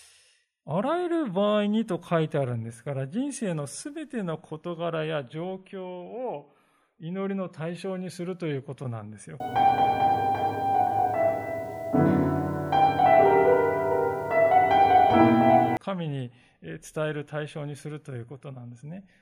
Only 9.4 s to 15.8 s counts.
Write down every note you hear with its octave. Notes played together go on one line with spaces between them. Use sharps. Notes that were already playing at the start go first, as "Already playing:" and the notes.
Already playing: C#2 B2 F#5
G5
G5
G5
G5
F#5
G5
F#5
E5
F#2 D3 F#3 B3 E4
G5
F#5
E5
F#5
G4
A#4
B4
A#4
A#4
E5
F#5
G5
F#5
B2 A#3 E4 G5
E5
F#5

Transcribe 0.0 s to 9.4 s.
あらゆる場合にと書いてあるんですから、人生のすべての事柄や状況を祈りの対象にするということなんですよ。